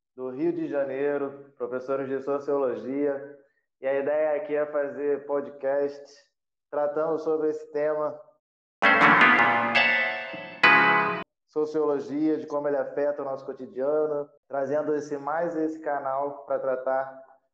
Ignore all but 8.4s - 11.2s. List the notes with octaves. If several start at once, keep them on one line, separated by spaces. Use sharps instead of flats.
G2 A3 C#4 C5
D3 E3 F#3 A3 A#3 C#4
B3 E4 F4 G4
A#2
C5 C#5 E5 F#5 A5
C#3 F3 G#3 E4 F#4 B4